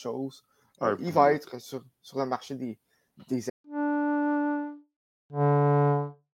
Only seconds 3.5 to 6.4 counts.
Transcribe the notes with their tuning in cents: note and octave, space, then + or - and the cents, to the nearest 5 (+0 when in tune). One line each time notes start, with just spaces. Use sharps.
D4 -5
D3 -30